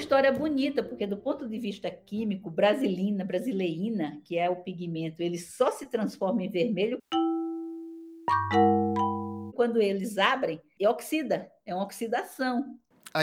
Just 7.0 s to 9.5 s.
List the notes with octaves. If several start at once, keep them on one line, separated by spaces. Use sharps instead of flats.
E4 G5
G2 C#6 D6 G6
G#3 E4 A#4 F#5
G5 B5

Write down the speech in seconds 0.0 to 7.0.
história bonita, porque do ponto de vista químico, brasilina, brasileína, que é o pigmento, ele só se transforma em vermelho